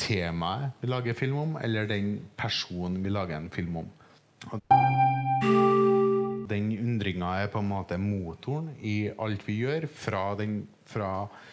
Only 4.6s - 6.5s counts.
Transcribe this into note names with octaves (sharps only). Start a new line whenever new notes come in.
C3 C#4 G5
A3 G4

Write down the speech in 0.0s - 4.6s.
temaet vi lager film om, eller den personen vi lager en film om. Og